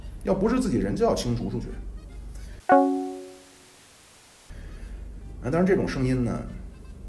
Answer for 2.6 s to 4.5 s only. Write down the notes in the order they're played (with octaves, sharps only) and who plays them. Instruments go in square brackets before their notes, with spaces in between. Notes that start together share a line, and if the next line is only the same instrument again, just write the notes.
[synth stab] C#4 F#4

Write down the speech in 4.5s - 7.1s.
啊，当然这种声音呢，